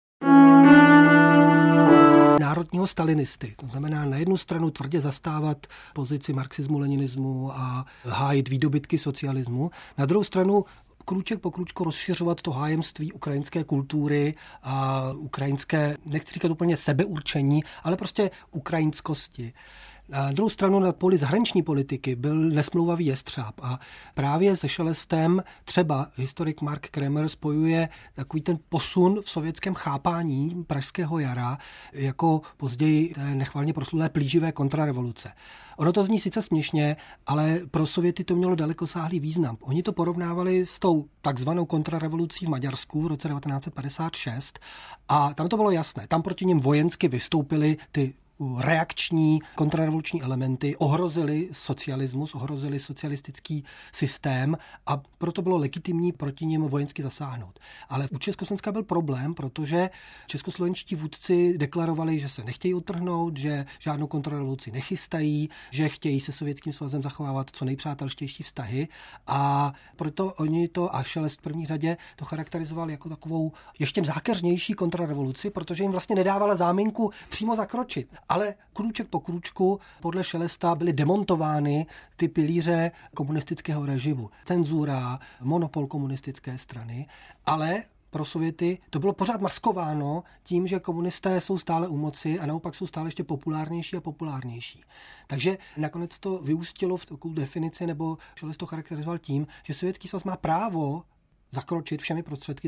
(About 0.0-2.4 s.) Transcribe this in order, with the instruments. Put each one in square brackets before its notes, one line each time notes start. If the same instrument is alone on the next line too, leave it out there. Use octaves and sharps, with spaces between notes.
[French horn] E3 [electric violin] C#4
[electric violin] D4
D4
D4
[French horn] D3 [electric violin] E4